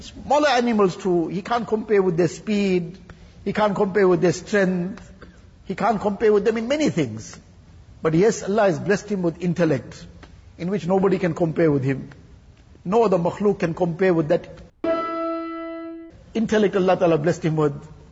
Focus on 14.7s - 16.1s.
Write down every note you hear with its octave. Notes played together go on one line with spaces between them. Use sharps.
E4